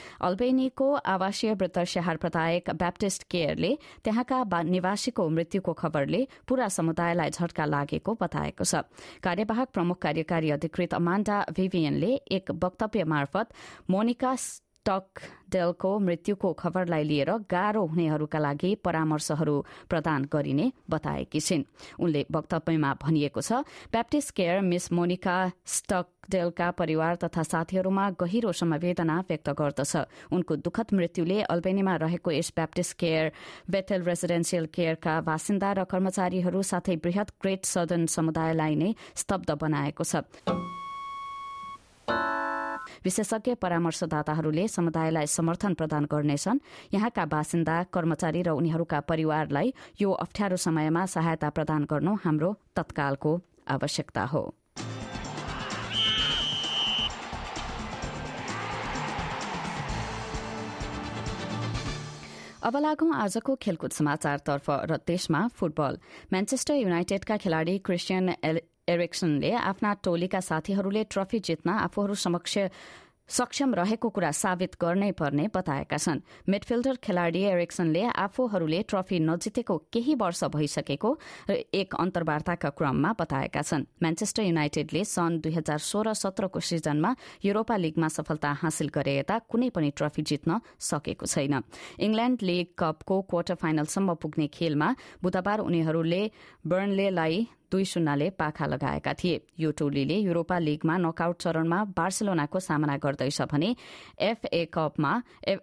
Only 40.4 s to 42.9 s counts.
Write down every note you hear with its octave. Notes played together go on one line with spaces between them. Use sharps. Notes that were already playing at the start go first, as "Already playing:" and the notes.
A#1 C3 C#6
A#2 C#4 E4 A5 C6 E6 F#6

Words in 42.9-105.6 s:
विशेषज्ञ परामर्शदाताहरूले समुदायलाई समर्थन प्रदान गर्नेछन्। यहाँका बासिन्दा कर्मचारी र उनीहरूका परिवारलाई यो अप्ठ्यारो समयमा सहायता प्रदान गर्नु हाम्रो तत्कालको आवश्यकता हो। अब लागौं आजको खेलकुद समाचारतर्फ र देशमा फुटबल। म्यान्चेस्टर युनाइटेडका खेलाड़ी क्रिस्चियन एरिक्सनले आफ्ना टोलीका साथीहरूले ट्रफी जित्न आफूहरू समक्ष सक्षम रहेको कुरा साबित गर्नै पर्ने बताएका छन्। मिडफिल्डर खेलाड़ी एरिक्सनले आफूहरूले ट्रफी नजितेको केही वर्ष भइसकेको एक अन्तर्वार्ताका क्रममा बताएका छन्। म्यान्चेस्टर युनाइटेडले सन् दुई हजार सोह्र सत्रको सिजनमा युरोपा लीगमा सफलता हासिल गरे यता कुनै पनि ट्रफी जित्न सकेको छैन। इंग्ल्याण्ड लीग कपको क्वार्टर फाइनलसम्म पुग्ने खेलमा बुधबार उनीहरूले बर्नलेलाई दुई शून्यले पाखा लगाएका थिए। यो टोलीले युरोपा लीगमा नकआउट चरणमा बार्सेलोनाको सामना गर्दैछ भने एफए कपमा